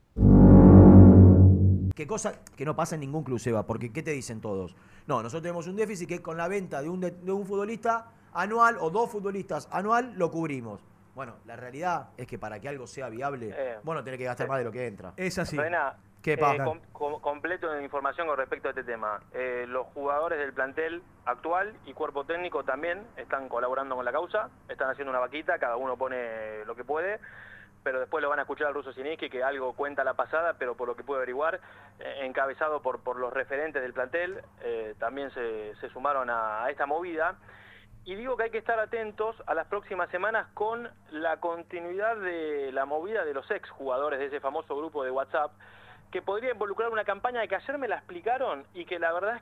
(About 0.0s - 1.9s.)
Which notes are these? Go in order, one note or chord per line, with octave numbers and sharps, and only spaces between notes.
G1 F#2